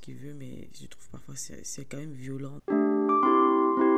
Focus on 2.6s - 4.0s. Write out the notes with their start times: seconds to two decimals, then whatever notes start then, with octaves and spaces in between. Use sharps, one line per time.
2.68 A3 D4 G4
3.09 D6
3.23 C4 E4 G4 C6
3.77 C4 E4 G4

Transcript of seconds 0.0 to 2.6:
qu'il veut, mais je trouve parfois c'est quand même violent